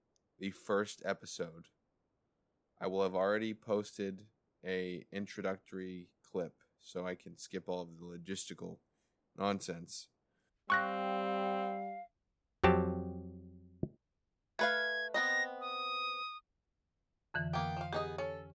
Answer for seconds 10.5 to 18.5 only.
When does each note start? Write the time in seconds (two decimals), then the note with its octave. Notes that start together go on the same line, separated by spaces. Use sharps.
10.70 G3 C4 F5 C#6 F#6 A#6
12.64 F2 F#3 C4 G4 A5
14.59 A3 B4 F5 G#6
15.14 B3 C4 D#5 A#6
15.61 D#6
17.34 F2 D3 E3
17.53 A#3 B3 G5
17.77 F3 F5
17.93 B3 D#4 G4 G#4 D#5
18.18 C#4 A4 C#5